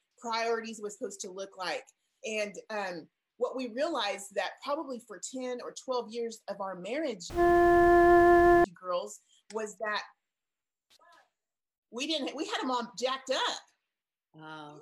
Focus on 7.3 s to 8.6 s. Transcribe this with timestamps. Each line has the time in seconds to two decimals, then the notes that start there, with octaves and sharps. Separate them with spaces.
7.34 F4